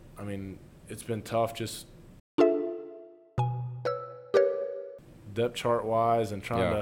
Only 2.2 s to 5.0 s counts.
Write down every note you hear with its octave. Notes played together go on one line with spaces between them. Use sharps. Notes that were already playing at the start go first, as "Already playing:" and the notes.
D4 F4 G#4 A4 E5
B2 G#5
B4 C#5 E6
G4 A#4 B4 C#5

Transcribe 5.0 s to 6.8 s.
depth chart wise and trying Yeah.